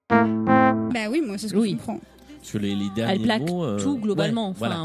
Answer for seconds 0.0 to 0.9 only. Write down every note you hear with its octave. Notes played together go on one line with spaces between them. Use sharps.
A2 A3 A#3
A2 A3 C4